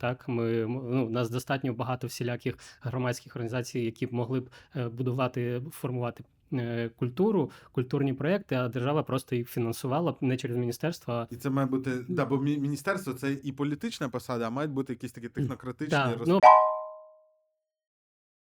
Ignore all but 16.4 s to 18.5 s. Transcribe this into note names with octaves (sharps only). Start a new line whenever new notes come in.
D#5 F#5 G#5 A5 B5 C6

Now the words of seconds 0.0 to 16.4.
Так, ми ну, у нас достатньо багато всіляких громадських організацій, які б могли б е, будувати, формувати. Е, Культуру, культурні проекти, а держава просто їх фінансувала не через міністерство, І це має бути. Да, бо міністерство це і політична посада, а мають бути якісь такі технократичні Так, ну,